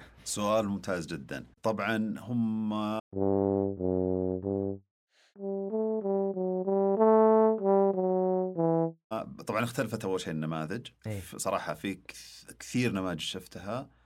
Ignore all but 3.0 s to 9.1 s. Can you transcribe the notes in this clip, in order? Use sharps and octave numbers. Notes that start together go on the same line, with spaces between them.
G2
F#2
G2
G3
A3
G3
F#3
G3
A3
G3
F#3
E3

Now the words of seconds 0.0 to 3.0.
سؤال ممتاز جدا. طبعا هم